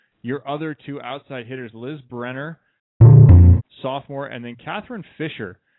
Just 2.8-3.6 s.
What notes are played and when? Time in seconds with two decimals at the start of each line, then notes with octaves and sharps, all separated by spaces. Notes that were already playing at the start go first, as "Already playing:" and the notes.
3.01 A#2 D3
3.29 F2 A#2